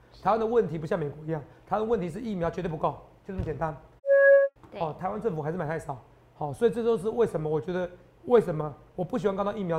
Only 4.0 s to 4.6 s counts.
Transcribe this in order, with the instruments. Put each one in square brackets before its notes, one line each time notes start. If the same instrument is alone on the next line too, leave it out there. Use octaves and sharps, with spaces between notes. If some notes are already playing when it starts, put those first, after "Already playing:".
[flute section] C#5